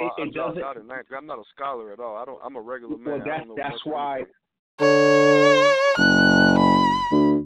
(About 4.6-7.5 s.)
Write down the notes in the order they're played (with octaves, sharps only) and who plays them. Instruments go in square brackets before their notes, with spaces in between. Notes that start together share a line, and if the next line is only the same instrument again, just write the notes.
[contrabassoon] D3 [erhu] C#5
[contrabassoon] F#1 [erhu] F#6
[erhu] B5
[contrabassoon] D2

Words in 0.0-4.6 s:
It- I, I it dropped doesn't- out in ninth grade. I'm not a scholar at all. I don't. I'm a regular man. Well, I that's that's why,